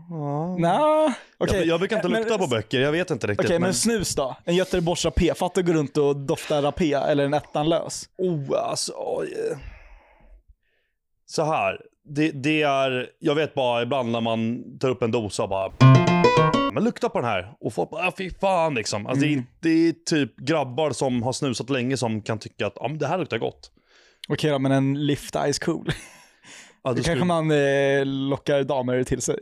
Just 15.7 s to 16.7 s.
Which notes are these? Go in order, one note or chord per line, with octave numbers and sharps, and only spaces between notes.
C3
F3
F3
B4
D#3
C#4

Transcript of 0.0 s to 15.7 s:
ja. Nja, okej. Jag, jag brukar inte Men- lukta på böcker, jag vet inte riktigt. Okej, men men... snus då? En Göteborgs rapé. Fatta att gå runt och dofta rapé, eller en ettan lös. Oh, alltså... oj. Så här. Det, det är, jag vet bara ibland när man tar upp en dosa och bara,